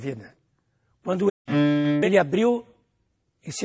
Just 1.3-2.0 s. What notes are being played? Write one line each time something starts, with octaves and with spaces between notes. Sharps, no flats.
D3